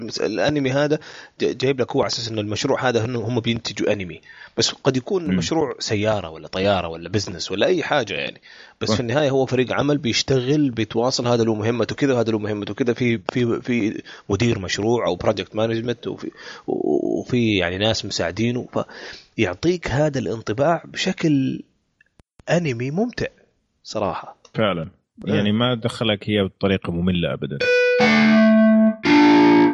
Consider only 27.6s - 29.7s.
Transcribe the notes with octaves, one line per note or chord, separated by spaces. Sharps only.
B4
A3 F#5
D4 F4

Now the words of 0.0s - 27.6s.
الأنمي هذا جايب لك هو على أساس إنه المشروع هذا هم بينتجوا أنمي. بس قد يكون مم. مشروع سيارة ولا طيارة ولا بزنس ولا أي حاجة يعني. بس. في النهاية هو فريق عمل بيشتغل بيتواصل هذا له مهمته كذا وهذا له مهمته كذا. في في في مدير مشروع أو project management وفي وفي يعني ناس مساعدينه فيعطيك هذا الانطباع بشكل أنمي ممتع صراحة. فعلا. يعني ما دخلك هي بطريقة مملة ابدا.